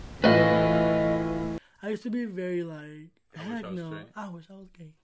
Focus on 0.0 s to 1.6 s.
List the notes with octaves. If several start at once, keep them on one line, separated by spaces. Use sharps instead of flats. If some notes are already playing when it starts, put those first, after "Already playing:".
A2 E3 F4 B4 D#5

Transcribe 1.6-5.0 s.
I used to be very like, I wish heck I was no, straight. I wish I was gay.